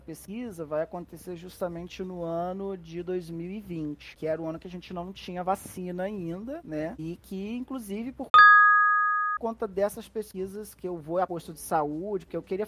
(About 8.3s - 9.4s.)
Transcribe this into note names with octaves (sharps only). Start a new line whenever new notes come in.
D#6 G#6